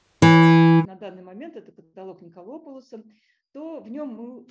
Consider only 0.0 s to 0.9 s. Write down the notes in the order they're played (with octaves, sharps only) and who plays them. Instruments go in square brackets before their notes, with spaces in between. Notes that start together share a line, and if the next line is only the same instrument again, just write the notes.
[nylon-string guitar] E3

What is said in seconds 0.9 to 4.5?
на данный момент, это каталог Николополуса, то в нем мы